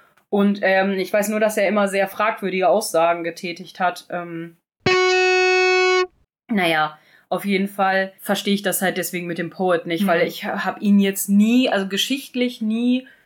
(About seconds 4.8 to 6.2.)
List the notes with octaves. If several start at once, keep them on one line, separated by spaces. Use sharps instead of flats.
F#4